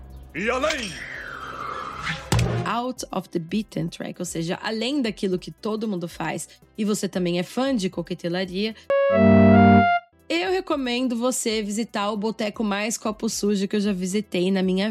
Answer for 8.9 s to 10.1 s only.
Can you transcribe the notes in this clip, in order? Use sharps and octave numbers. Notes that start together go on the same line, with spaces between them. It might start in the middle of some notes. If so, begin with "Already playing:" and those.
Already playing: C#5
G2 G3 A#3 E5
F5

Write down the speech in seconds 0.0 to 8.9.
e além! out of the beaten track, ou seja, além daquilo que todo mundo faz e você também é fã de coquetelaria,